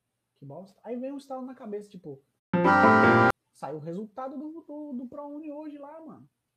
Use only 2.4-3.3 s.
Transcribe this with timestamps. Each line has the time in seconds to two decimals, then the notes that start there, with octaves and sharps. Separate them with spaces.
2.53 F3
2.64 G2 G3 C4 G4 A#4
2.83 A2 A3
3.03 A#2 A#3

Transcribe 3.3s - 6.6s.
saiu o resultado do, do, do ProUni hoje lá, mano.